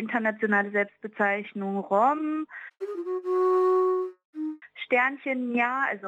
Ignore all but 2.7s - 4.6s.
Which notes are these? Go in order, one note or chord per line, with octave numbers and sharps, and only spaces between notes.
G4
G#4
F4
F#4
F#4
D#4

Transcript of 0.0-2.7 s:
internationale Selbstbezeichnung Rom